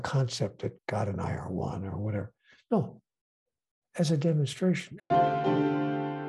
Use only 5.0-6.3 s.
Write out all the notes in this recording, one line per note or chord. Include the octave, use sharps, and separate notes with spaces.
D3 A3 D4 F4 G4 C5
D3 A3 D4 G4 C5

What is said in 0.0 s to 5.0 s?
a concept that God and I are one or whatever. No, as a demonstration,